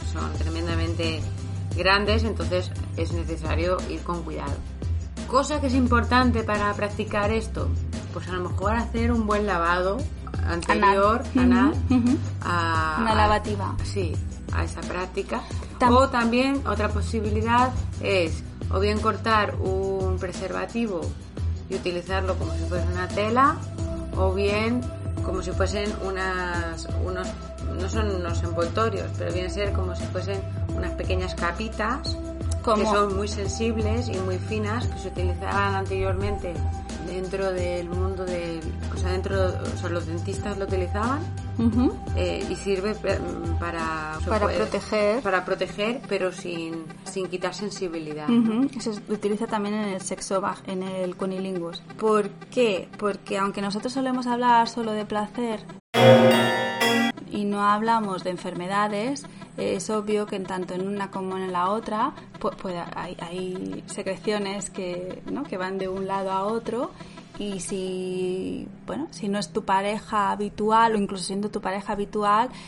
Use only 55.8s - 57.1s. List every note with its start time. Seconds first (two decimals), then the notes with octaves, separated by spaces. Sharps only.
55.94 A#1 G#2 C3 F#3 G#3 A#3
56.31 G3 A#5
56.81 A#3 C#4 G4 C#5 G#5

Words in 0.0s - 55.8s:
son tremendamente grandes, entonces es necesario ir con cuidado. Cosa que es importante para practicar esto, pues a lo mejor hacer un buen lavado anterior, Anal. anal, a, Una a- lavativa. sí, a esa práctica. Tam- o también otra posibilidad es o bien cortar un preservativo y utilizarlo como si fuese una tela, o bien como si fuesen unas, unos, no son unos envoltorios, pero viene a ser como si fuesen unas pequeñas capitas que son muy sensibles y muy finas que se utilizaban anteriormente dentro del mundo del, o sea, dentro, o sea, los dentistas lo utilizaban Eh, y sirve para Para pues, proteger. para proteger pero sin, sin quitar sensibilidad Eso se utiliza también en el sexo en el cunilingus. ¿Por qué? Porque aunque nosotros solemos hablar solo de placer